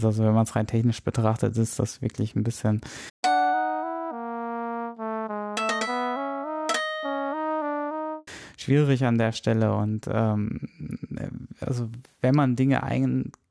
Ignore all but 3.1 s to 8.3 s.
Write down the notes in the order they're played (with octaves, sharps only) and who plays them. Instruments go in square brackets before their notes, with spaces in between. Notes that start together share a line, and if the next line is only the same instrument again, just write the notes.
[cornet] D4 [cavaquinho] F#5
[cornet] D#4
E4
A#3
A3
G#3
[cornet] A3 [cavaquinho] E5
[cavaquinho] D#5
E5
[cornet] B3
C#4
D#4
[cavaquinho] E5
D#5
[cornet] C#4
D#4
D4
D#4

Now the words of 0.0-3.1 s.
Also wenn man es rein technisch betrachtet, ist das wirklich ein bisschen